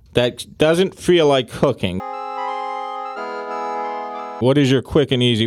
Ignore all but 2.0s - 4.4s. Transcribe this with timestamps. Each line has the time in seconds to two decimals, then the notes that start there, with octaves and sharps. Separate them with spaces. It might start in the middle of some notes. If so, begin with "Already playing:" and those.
Already playing: C4 G#4
2.13 E6
2.37 B5
2.47 C6
3.05 E6
3.16 G#3 B3 E4 G#4 F6
3.50 E6
3.84 C6
4.14 D6
4.18 E6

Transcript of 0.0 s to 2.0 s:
that doesn't feel like cooking?